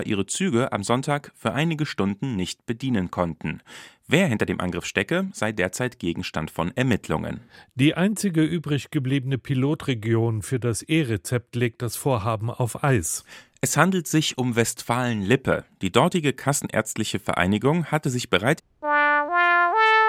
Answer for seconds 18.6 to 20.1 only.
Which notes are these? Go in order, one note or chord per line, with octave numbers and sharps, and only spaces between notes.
D4
F4
A4